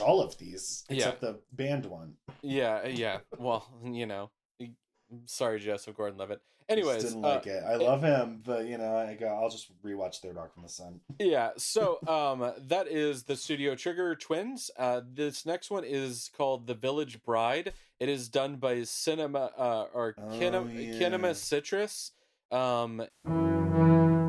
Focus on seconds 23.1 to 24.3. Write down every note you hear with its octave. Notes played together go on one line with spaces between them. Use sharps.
F#2 E3
E3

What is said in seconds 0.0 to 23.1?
all of these Yeah. except the band one. yeah yeah. Well, you know, sorry, Joseph Gordon-Levitt. Just Anyways, didn't uh, like it. I love him, but you know, I go, I'll just rewatch Third Rock from the Sun. Yeah, so um that is the Studio Trigger twins. Uh this next one is called The Village Bride. It is done by Cinema uh or Oh, Kinema, yeah. Kinema Citrus. Um